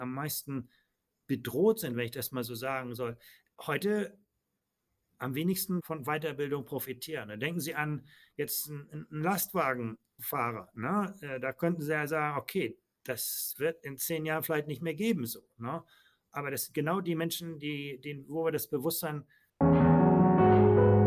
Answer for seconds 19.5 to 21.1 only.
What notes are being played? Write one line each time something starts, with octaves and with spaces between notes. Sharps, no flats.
E2 C#4
E2
F#3
F#3
G#2 F#4
G#3
G#2 B4